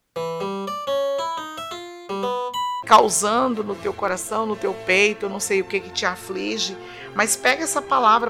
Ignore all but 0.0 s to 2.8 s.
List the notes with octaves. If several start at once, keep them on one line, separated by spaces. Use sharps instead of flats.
E3
G3
D5
C#4
E4
D#4
E5
F4
G3
B3
B5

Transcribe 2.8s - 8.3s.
causando no teu coração, no teu peito, eu não sei o que, que te aflige, mas pega essa palavra